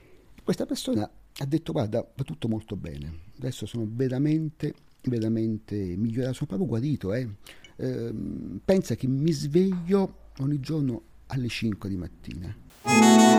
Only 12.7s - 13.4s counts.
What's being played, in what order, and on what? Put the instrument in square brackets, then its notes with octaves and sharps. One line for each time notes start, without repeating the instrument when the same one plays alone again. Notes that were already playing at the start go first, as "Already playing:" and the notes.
[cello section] B2 A3 E4 A4 [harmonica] G#4
[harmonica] F#4
F#4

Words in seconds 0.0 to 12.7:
Questa persona ha detto guarda, va tutto molto bene, adesso sono veramente, veramente migliorato, sono proprio guarito. Eh. Ehm, pensa che mi sveglio ogni giorno alle 5 di mattina,